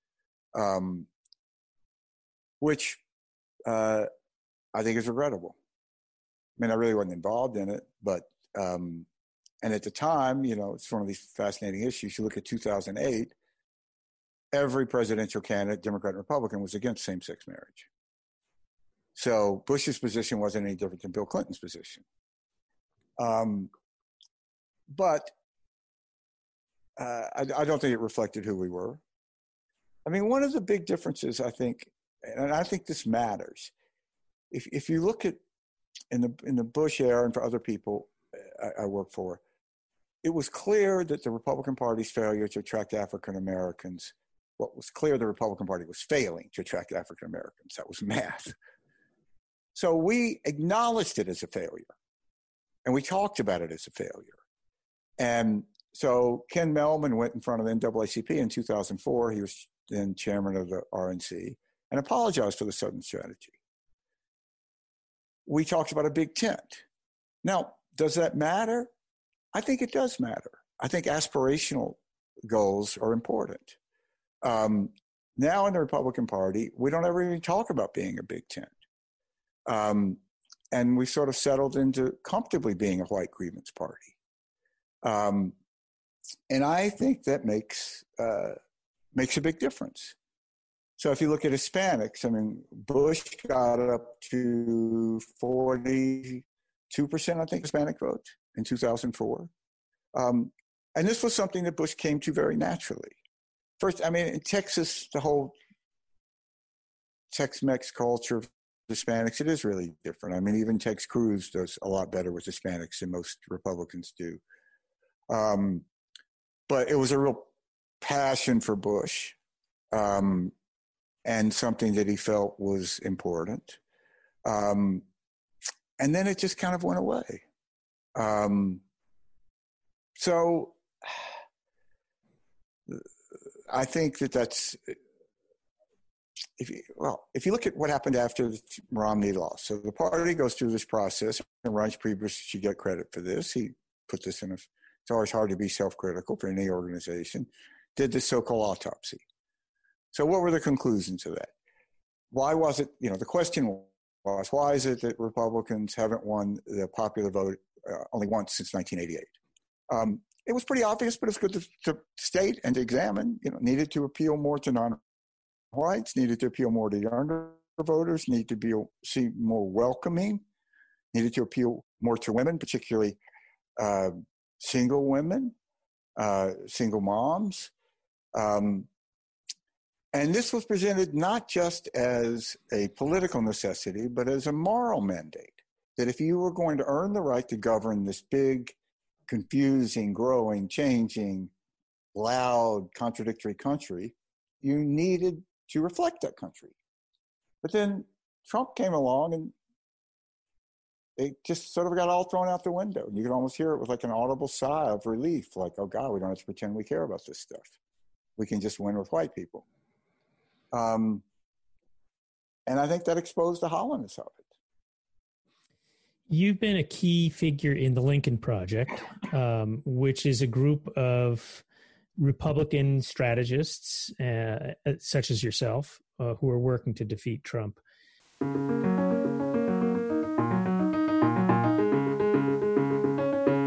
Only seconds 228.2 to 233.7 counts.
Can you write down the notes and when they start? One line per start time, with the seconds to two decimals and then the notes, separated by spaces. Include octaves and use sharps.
228.41 C#3
228.55 C#3
228.69 A#3
228.84 F#3
228.98 C#4
229.11 A#3
229.25 C#3
229.40 C#4
229.54 A#3
229.68 F#3
229.81 A#3
229.95 A#3
230.10 D#4
230.23 D#4
230.38 A#2
230.51 F#3
230.66 F#3
230.79 D#4
230.93 D#4
231.08 D#4
231.22 A#2
231.36 F#3
231.49 A#2
231.64 D#4
231.78 G#3
231.92 C#3
232.06 G#3
232.20 G#3
232.34 C#3
232.48 G#3
232.62 G#3
232.76 C#3
232.90 G#3
233.04 C#3
233.18 C#4
233.33 C#4
233.47 C#3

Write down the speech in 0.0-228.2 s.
um, which uh, I think is regrettable. I mean, I really wasn't involved in it, but um, and at the time, you know, it's one of these fascinating issues. You look at 2008, every presidential candidate, Democrat and Republican, was against same sex marriage. So Bush's position wasn't any different than Bill Clinton's position. Um, but uh, I, I, don't think it reflected who we were. I mean, one of the big differences, I think, and I think this matters. If if you look at in the in the Bush era and for other people I, I work for, it was clear that the Republican Party's failure to attract African Americans. What was clear, the Republican Party was failing to attract African Americans. That was math. So we acknowledged it as a failure. and we talked about it as a failure. And so Ken Mehlman went in front of the NAACP in 2004. He was then chairman of the RNC and apologized for the Southern strategy. We talked about a big tent. Now, does that matter? I think it does matter. I think aspirational goals are important. Um, now in the Republican Party, we don't ever even talk about being a big tent. Um, and we sort of settled into comfortably being a white grievance party. Um, and I think that makes uh, makes a big difference. So if you look at Hispanics, I mean, Bush got up to forty two percent, I think, Hispanic vote in two thousand four, um, and this was something that Bush came to very naturally. First, I mean, in Texas, the whole Tex-Mex culture of Hispanics, it is really different. I mean, even Ted Cruz does a lot better with Hispanics than most Republicans do. Um, but it was a real passion for Bush um, and something that he felt was important. Um, and then it just kind of went away. Um, so I think that that's if you, well, if you look at what happened after Romney lost, so the party goes through this process, and Reince Priebus should get credit for this. He put this in a. It's always hard to be self-critical for any organization. Did the so-called autopsy. So, what were the conclusions of that? Why was it? You know, the question was, why is it that Republicans haven't won the popular vote uh, only once since 1988? Um, it was pretty obvious, but it's good to, to, state and to examine. You know, needed to appeal more to non whites, needed to appeal more to younger voters, needed to be see more welcoming, needed to appeal more to women, particularly uh, single women, uh, single moms. Um, and this was presented not just as a political necessity, but as a moral mandate. That if you were going to earn the right to govern this big, confusing, growing, changing, loud, contradictory country, you needed to reflect that country. But then Trump came along and it just sort of got all thrown out the window. You could almost hear it with like an audible sigh of relief, like, oh God, we don't have to pretend we care about this stuff. We can just win with white people. Um, and I think that exposed the hollowness of it. You've been a key figure in the Lincoln Project, um, which is a group of Republican strategists, uh, uh, such as yourself, uh, who are working to defeat Trump.